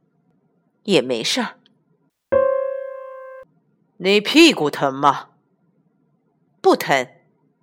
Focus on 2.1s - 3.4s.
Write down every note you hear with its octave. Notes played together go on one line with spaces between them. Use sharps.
C5 C#5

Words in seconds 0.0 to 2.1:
也没事儿。